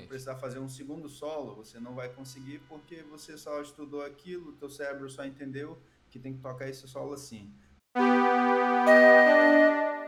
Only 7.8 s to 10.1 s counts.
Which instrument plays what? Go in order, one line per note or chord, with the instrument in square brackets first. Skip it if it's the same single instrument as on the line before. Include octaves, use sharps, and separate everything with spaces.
[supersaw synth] B3 G4
[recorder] D#5
[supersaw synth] D4